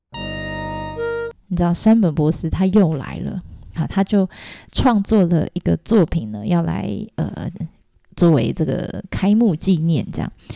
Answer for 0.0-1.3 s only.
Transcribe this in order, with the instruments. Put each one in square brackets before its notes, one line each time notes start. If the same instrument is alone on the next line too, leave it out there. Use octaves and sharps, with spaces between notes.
[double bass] G1 D#4 [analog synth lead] A#5
[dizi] A#4